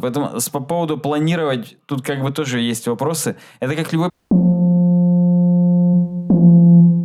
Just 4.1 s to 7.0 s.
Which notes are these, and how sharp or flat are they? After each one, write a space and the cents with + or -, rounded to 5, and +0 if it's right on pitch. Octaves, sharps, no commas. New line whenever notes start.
F3 +15
F3 -30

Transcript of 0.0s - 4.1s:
Поэтому по поводу планировать, тут как бы тоже есть вопросы. Это как любой